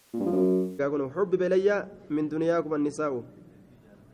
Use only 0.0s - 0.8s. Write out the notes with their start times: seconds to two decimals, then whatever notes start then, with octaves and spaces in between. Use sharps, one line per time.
0.13 A#2
0.20 G2
0.26 F3
0.32 F#2